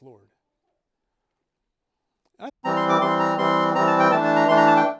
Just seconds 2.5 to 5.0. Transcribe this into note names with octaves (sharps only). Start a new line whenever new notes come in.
E3 G3 C4 A#5
C6
D6
E3 G3 C4 C6
A#5
E3 G3 C4 C6
E3 G3 C4 A#5
A5
G5
E3 A3 D4 A5
A5
A#5
E3 A3 D4 C6
A#5
A5
G5